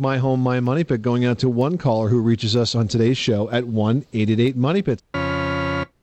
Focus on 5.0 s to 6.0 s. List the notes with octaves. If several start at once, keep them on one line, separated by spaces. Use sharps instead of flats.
F2 C#3 C#4 B5 F6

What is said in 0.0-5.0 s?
My Home, My Money Pit, going out to one caller who reaches us on today's show at 1 888 Money Pit.